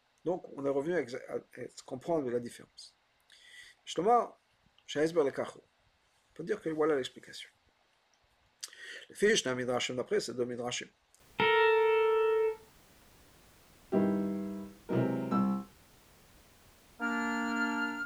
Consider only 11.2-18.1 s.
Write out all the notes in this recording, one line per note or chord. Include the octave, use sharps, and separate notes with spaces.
A4 A#4
G2 D#3 D#4 E4 G4
C3 E3 F#3 G#3 A#4
C2 E6
A#3 D4 F6